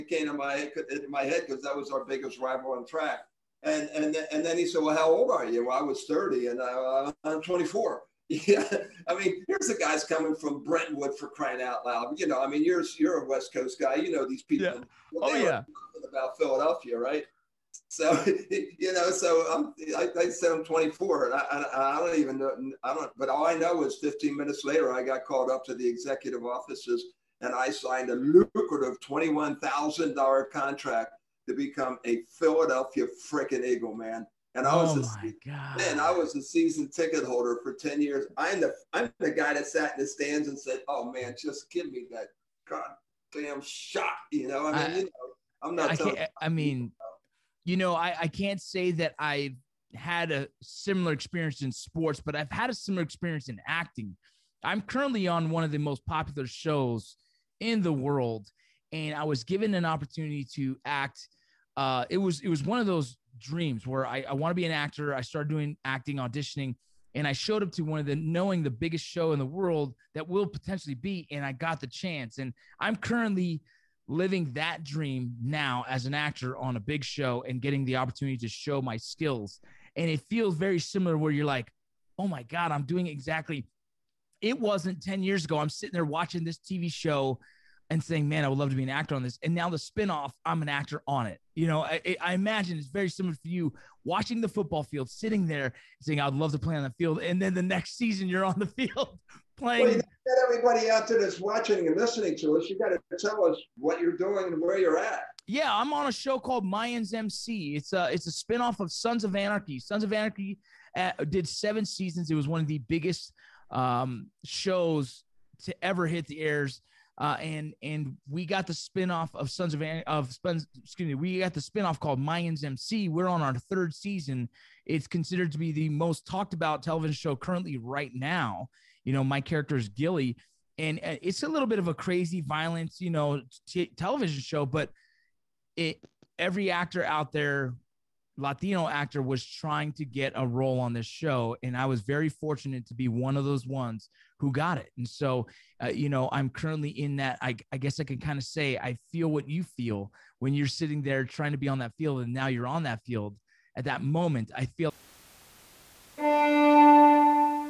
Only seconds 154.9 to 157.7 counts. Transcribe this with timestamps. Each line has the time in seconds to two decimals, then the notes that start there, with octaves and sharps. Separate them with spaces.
156.20 D4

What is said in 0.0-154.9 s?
that came to my in my head because that was our biggest rival on track. And and and then he said, "Well, how old are you?" Well, I was 30, and I, I'm 24. Yeah, I mean, here's the guys coming from Brentwood for crying out loud. You know, I mean, you're you're a West Coast guy. You know these people. Yeah. Well, oh yeah. About Philadelphia, right? So you know, so I'm, I, I said I'm 24, and I, I, I, don't even know. I don't. But all I know is 15 minutes later, I got called up to the executive offices, and I signed a lucrative $21,000 contract to become a Philadelphia freaking Eagle, man. And I was oh God. man, I was a season ticket holder for 10 years. I'm the I'm the guy that sat in the stands and said, Oh man, just give me that goddamn shot. You know, I mean, I, you know. I'm not. I, I mean, you know, I, I can't say that I've had a similar experience in sports, but I've had a similar experience in acting. I'm currently on one of the most popular shows in the world, and I was given an opportunity to act. Uh, it was it was one of those dreams where I, I want to be an actor. I started doing acting, auditioning, and I showed up to one of the knowing the biggest show in the world that will potentially be, and I got the chance. And I'm currently living that dream now as an actor on a big show and getting the opportunity to show my skills. And it feels very similar where you're like, oh my God, I'm doing exactly. It wasn't 10 years ago. I'm sitting there watching this TV show and saying, man, I would love to be an actor on this. And now the spinoff, I'm an actor on it. You know, I, I imagine it's very similar for you watching the football field, sitting there saying, I'd love to play on the field. And then the next season, you're on the field playing. Get everybody out there that's watching and listening to us. You got to tell us what you're doing and where you're at. Yeah, I'm on a show called Mayans MC. It's a it's a spinoff of Sons of Anarchy. Sons of Anarchy uh, did seven seasons. It was one of the biggest um, shows to ever hit the airs. Uh, and and we got the spinoff of Sons of An- of excuse me, we got the spinoff called Mayans MC. We're on our third season. It's considered to be the most talked about television show currently right now. You know, my character is Gilly, and uh, it's a little bit of a crazy, violence, you know, t- television show. But it every actor out there, Latino actor, was trying to get a role on this show, and I was very fortunate to be one of those ones who got it. And so, uh, you know, I'm currently in that. I, I guess I can kind of say I feel what you feel when you're sitting there trying to be on that field, and now you're on that field. At that moment, I feel